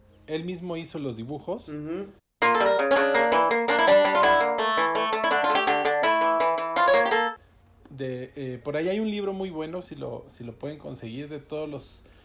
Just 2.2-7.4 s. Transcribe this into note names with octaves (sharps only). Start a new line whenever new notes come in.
A#3 F4
A4
G3
A#4
C#3
C#4
C#3 D4
A#3
E3
A#3
A#3 D4
E4
G3 D4
G3
F4
D3 E4
A#3
A3
E3
A3
A3
E4
D3 D4
F4
A3
G4
D3 G4
D3 D4
A3 E4
E3
E3
E3
F3 F4
C#5
A#3
G4
A#3 A4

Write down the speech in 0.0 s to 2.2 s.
él mismo hizo los dibujos.